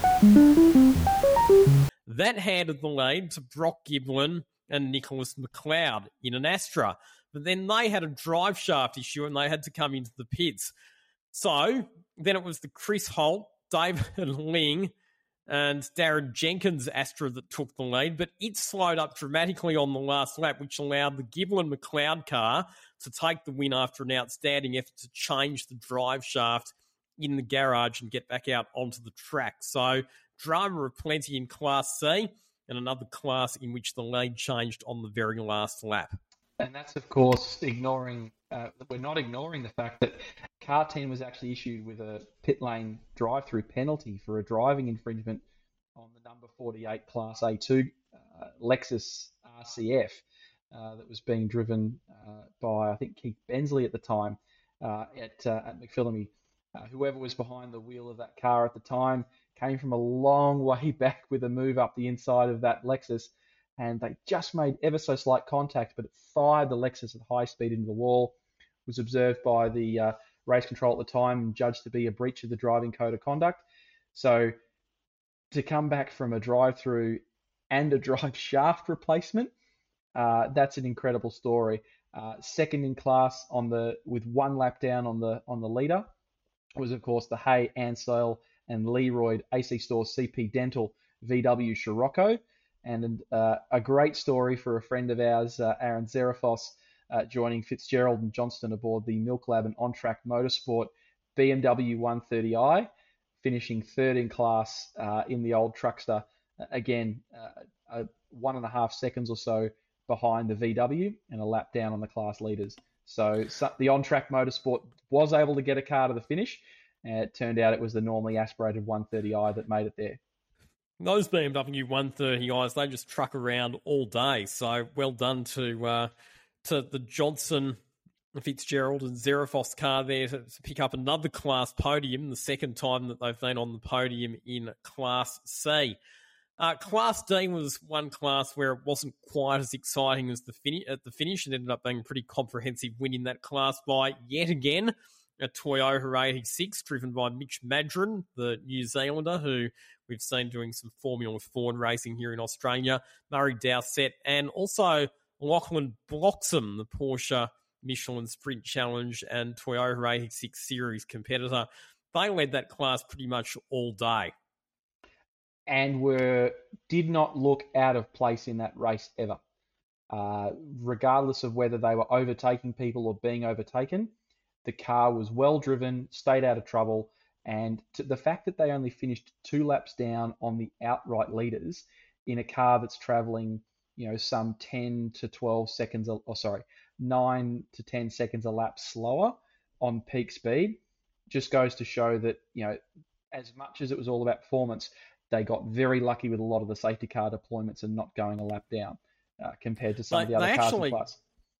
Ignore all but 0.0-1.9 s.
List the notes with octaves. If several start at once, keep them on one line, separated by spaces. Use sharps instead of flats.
F#5
G#3
D4
E4
C4
E2
G5
C#5
A#5
G4
C#3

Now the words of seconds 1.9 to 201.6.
That handed the lead to Brock Giblin and Nicholas McLeod in an Astra. But then they had a drive shaft issue and they had to come into the pits. So then it was the Chris Holt, David Ling, and Darren Jenkins Astra that took the lead, but it slowed up dramatically on the last lap, which allowed the Giblin McLeod car to take the win after an outstanding effort to change the drive shaft in the garage and get back out onto the track. So drama of plenty in Class C and another class in which the lead changed on the very last lap. And that's, of course, ignoring, uh, we're not ignoring the fact that Car 10 was actually issued with a pit lane drive through penalty for a driving infringement on the number 48 Class A2 uh, Lexus RCF uh, that was being driven uh, by, I think, Keith Bensley at the time uh, at, uh, at McPhillamy. Whoever was behind the wheel of that car at the time came from a long way back with a move up the inside of that Lexus, and they just made ever so slight contact, but it fired the Lexus at high speed into the wall. It Was observed by the uh, race control at the time and judged to be a breach of the driving code of conduct. So to come back from a drive-through and a drive shaft replacement, uh, that's an incredible story. Uh, second in class on the with one lap down on the on the leader was of course the Hay Ansell and Leroyd AC Store CP Dental VW Scirocco, and uh, a great story for a friend of ours, uh, Aaron Zerafos, uh, joining Fitzgerald and Johnston aboard the Milk Lab and On Track Motorsport BMW 130i, finishing third in class uh, in the old truckster. Again, uh, one and a half seconds or so behind the VW and a lap down on the class leaders. So, so the on track motorsport was able to get a car to the finish. And it turned out it was the normally aspirated 130i that made it there. Those BMW 130is, they just truck around all day. So well done to uh, to the Johnson, Fitzgerald, and Zerafos car there to, pick up another class podium, the second time that they've been on the podium in Class C. Uh, class D was one class where it wasn't quite as exciting as the fin- at the finish. It ended up being a pretty comprehensive win in that class by yet again a Toyota 86 driven by Mitch Madron, the New Zealander who we've seen doing some Formula Ford racing here in Australia, Murray Dowsett, and also Lachlan Bloxham, the Porsche Michelin Sprint Challenge and Toyota 86 Series competitor. They led that class pretty much all day and were did not look out of place in that race ever. Uh, regardless of whether they were overtaking people or being overtaken, the car was well driven, stayed out of trouble, and the fact that they only finished two laps down on the outright leaders in a car that's traveling, you know, some 10 to 12 seconds, or sorry, 9 to 10 seconds a lap slower on peak speed, just goes to show that, you know, as much as it was all about performance, they got very lucky with a lot of the safety car deployments and not going a lap down uh, compared to some they, of the other cars actually, in class.